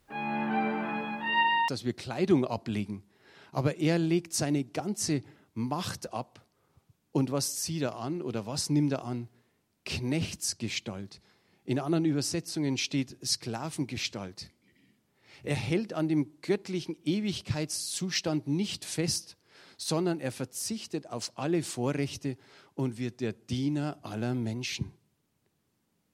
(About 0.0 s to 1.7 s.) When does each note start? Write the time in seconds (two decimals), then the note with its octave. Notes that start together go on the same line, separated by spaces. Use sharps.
0.11 D3 F3 A3 D4 G#5
0.49 G5
0.86 G#5
1.23 A#5